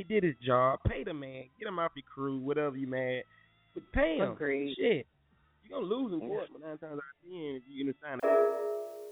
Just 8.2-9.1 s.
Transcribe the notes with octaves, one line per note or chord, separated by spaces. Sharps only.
F4 G#4 A#4 D5 E5 A#5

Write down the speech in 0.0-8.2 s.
He did his job. Pay the man. Get him off your crew, whatever you mad. But pay him. Agreed. Shit. You're gonna lose in court, but nine times out of ten, if you gonna sign